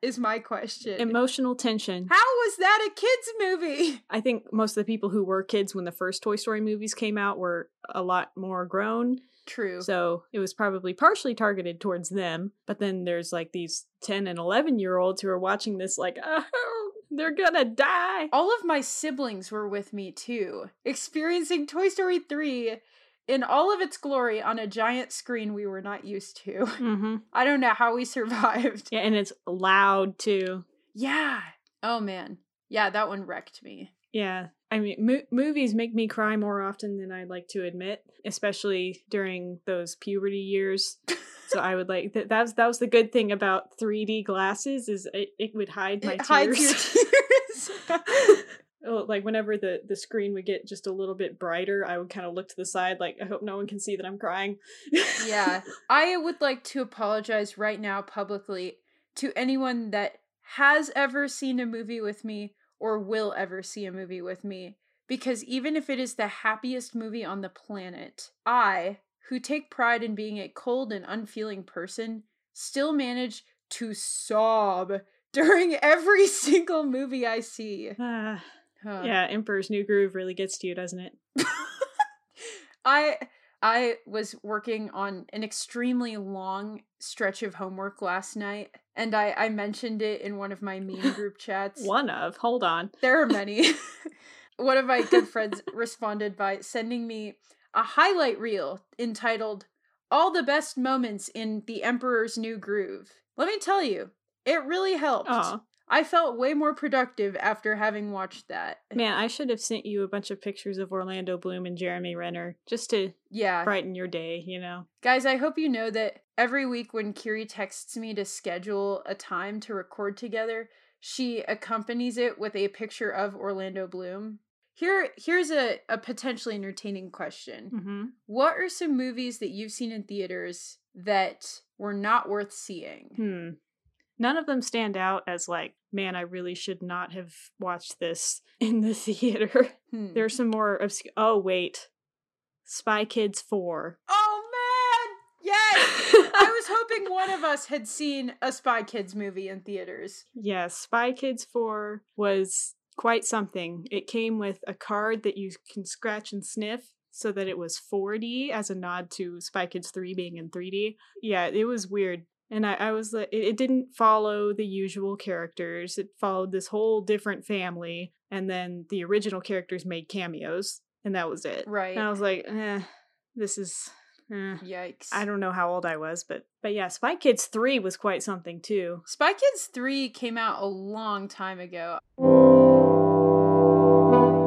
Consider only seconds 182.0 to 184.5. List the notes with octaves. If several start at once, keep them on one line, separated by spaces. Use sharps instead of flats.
G2 E3 C4
B3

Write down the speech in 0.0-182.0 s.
Is my question. Emotional tension. How was that a kids movie? I think most of the people who were kids when the first Toy Story movies came out were a lot more grown. True. So it was probably partially targeted towards them. But then there's like these 10 and 11 year olds who are watching this, like, oh, they're gonna die. all of my siblings were with me too, experiencing Toy Story 3 in all of its glory on a giant screen we were not used to. Mm-hmm. I don't know how we survived. Yeah, and it's loud too. Yeah. Oh man. Yeah, that one wrecked me. Yeah. I mean, mo- movies make me cry more often than I'd like to admit, especially during those puberty years. so I would like that. That was that was the good thing about 3D glasses is it, it would hide my it tears. tears. Like whenever the the screen would get just a little bit brighter, I would kind of look to the side, like I hope no one can see that I'm crying. yeah. I would like to apologize right now publicly to anyone that has ever seen a movie with me or will ever see a movie with me. Because even if it is the happiest movie on the planet, I, who take pride in being a cold and unfeeling person, still manage to sob during every single movie I see. Ah, Huh. yeah, Emperor's New Groove really gets to you, doesn't it? I I was working on an extremely long stretch of homework last night, and I I mentioned it in one of my meme group chats. One of. Hold on. There are many. one of my good friends responded by sending me a highlight reel entitled "All the Best Moments in the Emperor's New Groove." Let me tell you, it really helped. Oh I felt way more productive after having watched that. man, I should have sent you a bunch of pictures of Orlando Bloom and Jeremy Renner just to Yeah. brighten your day. You know. Guys, I hope you know that every week when Kiri texts me to schedule a time to record together, she accompanies it with a picture of Orlando Bloom. Here here's a, a potentially entertaining question. Mm-hmm. What are some movies that you've seen in theaters that were not worth seeing? Hmm. None of them stand out as like, man, I really should not have watched this in the theater. Hmm. There's some more obscure. Oh wait, Spy Kids Four. Oh man! Yes! I was hoping one of us had seen a Spy Kids movie in theaters. Yes, Spy Kids 4 was quite something. It came with a card that you can scratch and sniff so that it was 4D as a nod to Spy Kids 3 being in 3D. Yeah, it was weird. And I, I was like, it, it didn't follow the usual characters. It followed this whole different family. And then the original characters made cameos, and that was it. Right. And I was like, eh, this is. Eh. Yikes. I don't know how old I was, but but yeah, Spy Kids 3 was quite something too. Spy Kids 3 came out a long time ago.